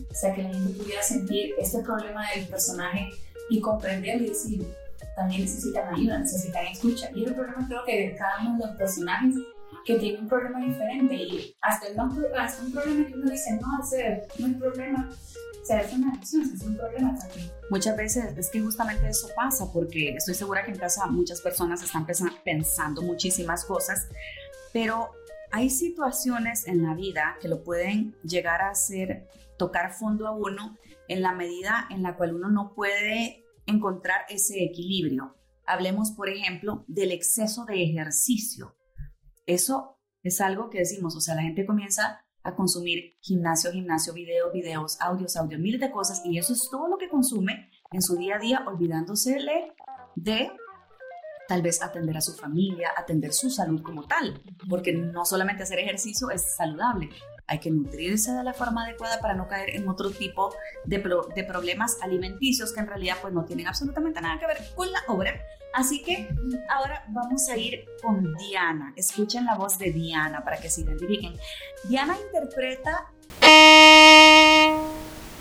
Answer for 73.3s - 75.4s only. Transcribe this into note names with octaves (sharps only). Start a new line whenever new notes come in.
D#4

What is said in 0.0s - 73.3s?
O sea, que la gente pudiera sentir este problema del personaje y comprenderlo y decir, también necesitan ayuda, necesitan escucha. Y el problema creo que de cada uno de los personajes que tiene un problema diferente y hasta, el no, hasta un problema que uno dice, no, ese no es problema, se hace una adicción, hace un problema también. Muchas veces es que justamente eso pasa porque estoy segura que en casa muchas personas están pensando muchísimas cosas, pero hay situaciones en la vida que lo pueden llegar a hacer tocar fondo a uno en la medida en la cual uno no puede encontrar ese equilibrio. Hablemos, por ejemplo, del exceso de ejercicio. Eso es algo que decimos, o sea, la gente comienza a consumir gimnasio, gimnasio, video, videos, audios, audios, miles de cosas y eso es todo lo que consume en su día a día, olvidándosele de tal vez atender a su familia, atender su salud como tal, porque no solamente hacer ejercicio es saludable, hay que nutrirse de la forma adecuada para no caer en otro tipo de, de, problemas alimenticios que en realidad pues no tienen absolutamente nada que ver con la obra. Así que ahora vamos a ir con Diana. Escuchen la voz de Diana para que se identifiquen. Diana interpreta